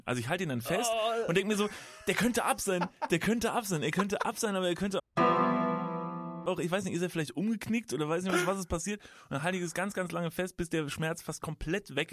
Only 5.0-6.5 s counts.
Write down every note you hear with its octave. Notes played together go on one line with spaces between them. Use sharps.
E3 F3 G3 B3 E4